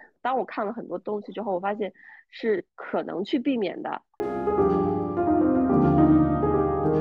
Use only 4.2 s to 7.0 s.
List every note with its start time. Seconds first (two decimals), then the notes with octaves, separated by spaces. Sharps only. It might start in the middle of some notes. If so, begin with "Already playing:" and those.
Already playing: C2 F4 G#4
4.47 G#4
4.58 G2 F3 G4
5.17 F4
5.27 D#4
5.41 C4
5.55 F4
5.69 D#2 D3 F3 G4
5.83 F4
5.98 D#4
6.43 G#4
6.54 G4
6.84 D#3